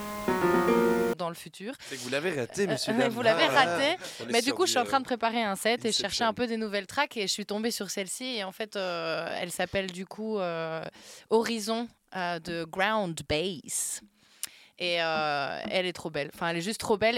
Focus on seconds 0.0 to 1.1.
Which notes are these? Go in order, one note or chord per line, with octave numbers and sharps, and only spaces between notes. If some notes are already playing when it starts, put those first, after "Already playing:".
Already playing: G#3
F#3
F3
F#3
A#3